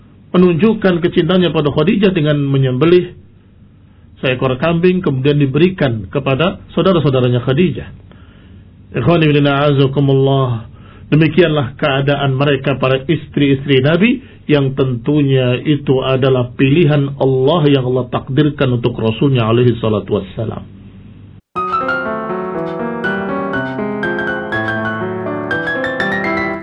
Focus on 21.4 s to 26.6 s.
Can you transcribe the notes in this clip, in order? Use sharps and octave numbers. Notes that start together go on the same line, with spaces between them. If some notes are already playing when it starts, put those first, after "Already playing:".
F#3 D#6
E6
C4
F6
A3
F#3
E3
A#3
G3 F#6
C#4
C3 F#6
G#3
F3 G6
G6
C4 F#6
A2 G#6
G6
A3
F#6
F#3
D4
E3 G6
G#6
C4
A6
G3 A6
A#6
E4 C7
B6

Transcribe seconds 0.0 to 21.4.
menunjukkan kecintanya pada Khadijah dengan menyembelih seekor kambing kemudian diberikan kepada saudara-saudaranya Khadijah. Ikhwani Demikianlah keadaan mereka para istri-istri Nabi yang tentunya itu adalah pilihan Allah yang Allah takdirkan untuk Rasulnya alaihi salatu wassalam.